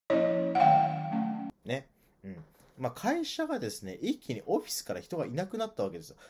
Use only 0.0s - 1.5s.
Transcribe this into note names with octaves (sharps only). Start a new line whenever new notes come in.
F3 A#3 C#4 E4 C#5 D#5
F#5
D#3 F#3 A3 C#4 F5 G5
F#3 A3 C#4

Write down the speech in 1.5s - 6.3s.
ね。うん。まあ、会社がですね、一気にオフィスから人がいなくなったわけですよ。